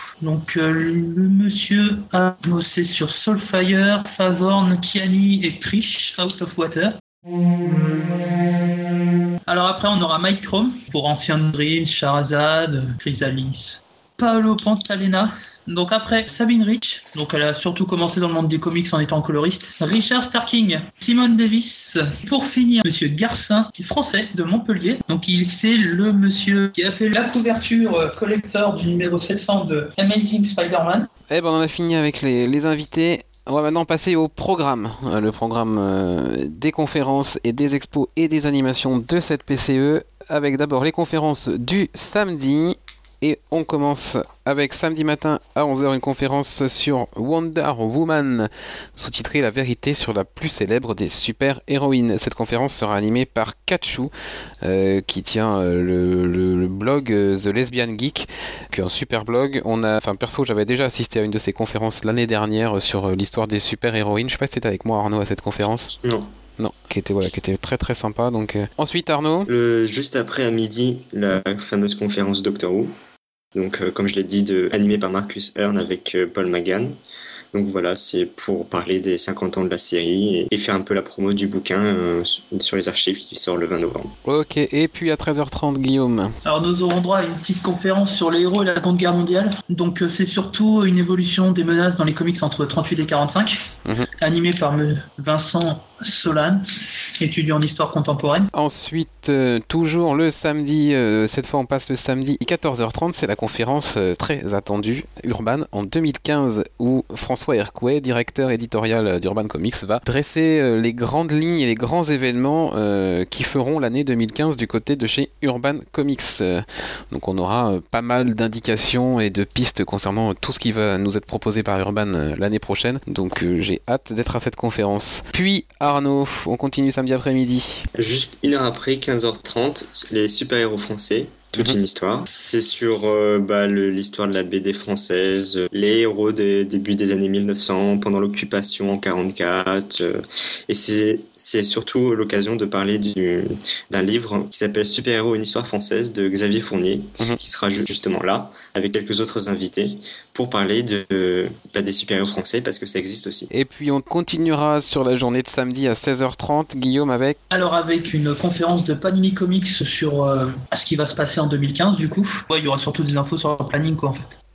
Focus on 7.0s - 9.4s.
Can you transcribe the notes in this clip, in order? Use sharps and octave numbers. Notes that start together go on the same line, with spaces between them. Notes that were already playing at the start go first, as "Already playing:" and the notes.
F3
D#3
F3
F3